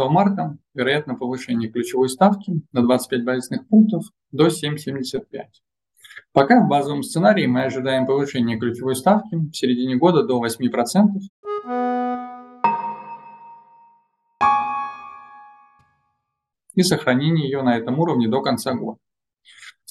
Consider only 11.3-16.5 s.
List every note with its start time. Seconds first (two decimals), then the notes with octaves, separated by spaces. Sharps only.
11.46 G#4
11.66 B3
12.64 A#5
14.41 G#5 C#6 D6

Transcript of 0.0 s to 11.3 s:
марта вероятно повышение ключевой ставки на 25 базисных пунктов до 7,75. Пока в базовом сценарии мы ожидаем повышения ключевой ставки в середине года до 8%